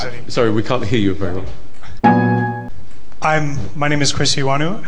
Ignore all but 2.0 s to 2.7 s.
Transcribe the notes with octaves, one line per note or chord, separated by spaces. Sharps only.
A#2 F#3 B3 G#5